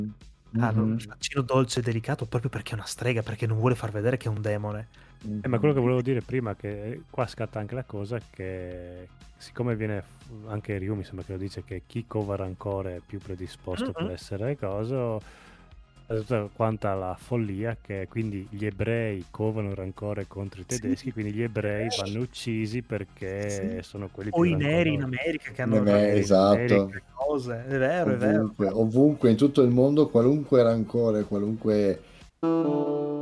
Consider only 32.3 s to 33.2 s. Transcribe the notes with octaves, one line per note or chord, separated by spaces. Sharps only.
E3
D3
D3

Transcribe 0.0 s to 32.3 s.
Mm. Hanno Mhm. il faccino dolce e delicato proprio perché è una strega, perché non vuole far vedere che è un demone. Eh, ma quello che volevo dire prima, che qua scatta anche la cosa che siccome viene anche Ryu mi sembra che lo dice che chi cova rancore è più predisposto per Mhm. essere coso tutta quanta la follia che quindi gli ebrei covano rancore contro i Sì. tedeschi quindi gli ebrei Sì. vanno uccisi perché Sì. sono quelli O più i neri in. America che hanno Eh esatto. Cose. È vero, è vero. ovunque, ovunque in tutto il mondo qualunque rancore, qualunque